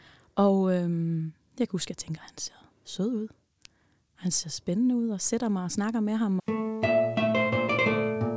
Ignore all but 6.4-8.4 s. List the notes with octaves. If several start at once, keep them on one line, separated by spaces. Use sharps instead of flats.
A3
A#2 E5
A3 E5
C5
A#2 C5
D5
C5
A3 D5
A#2